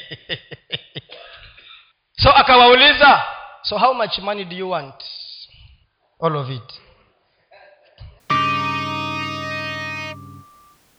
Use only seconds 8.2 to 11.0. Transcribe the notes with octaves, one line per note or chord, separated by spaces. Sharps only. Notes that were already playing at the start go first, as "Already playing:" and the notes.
G2 C#3 D#4 D6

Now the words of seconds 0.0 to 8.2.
So akawauliza so how much money do you want? All of it.